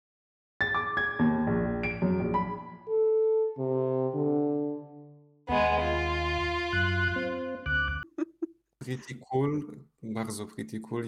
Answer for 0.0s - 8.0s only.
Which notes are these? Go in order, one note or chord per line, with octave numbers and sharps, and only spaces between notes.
A6
D6
G#6
D#2
A#1
D7
F#2
A#1
B5
A4
C3
D3
D#2 G#3 B3
F4
F#2 F#6
C4
D2 D6 F#6